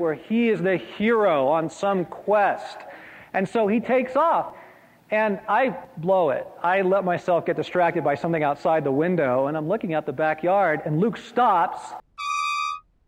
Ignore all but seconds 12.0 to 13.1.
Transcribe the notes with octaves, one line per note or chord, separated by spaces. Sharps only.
D6 D#6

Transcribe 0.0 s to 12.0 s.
Where he is the hero on some quest. And so he takes off. And I blow it. I let myself get distracted by something outside the window, and I'm looking at the backyard, and Luke stops